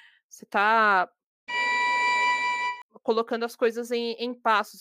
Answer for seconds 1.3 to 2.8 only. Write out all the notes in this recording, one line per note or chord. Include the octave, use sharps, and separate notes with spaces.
B5 D7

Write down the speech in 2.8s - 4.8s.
colocando as coisas em, em passos.